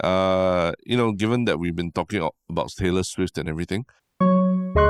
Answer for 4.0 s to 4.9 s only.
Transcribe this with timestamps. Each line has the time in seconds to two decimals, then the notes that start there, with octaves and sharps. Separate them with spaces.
4.20 F#3 C#5 C#6
4.75 D2 G#4 D#5 C6 C#6 F#6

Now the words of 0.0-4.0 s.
Uh, you know, given that we've been talking about Taylor Swift and everything,